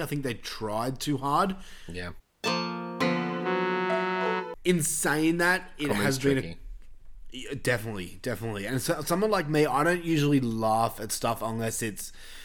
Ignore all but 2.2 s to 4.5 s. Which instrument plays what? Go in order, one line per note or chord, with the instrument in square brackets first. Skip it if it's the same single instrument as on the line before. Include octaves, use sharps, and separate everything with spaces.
[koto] F3 A#3 A5
[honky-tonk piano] D3 B3 B6 [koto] F3
[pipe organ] F#3
[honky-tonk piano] E5
A4 B4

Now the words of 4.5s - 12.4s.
In saying that, it Comedy's has been a, definitely, definitely. And so, someone like me, I don't usually laugh at stuff unless it's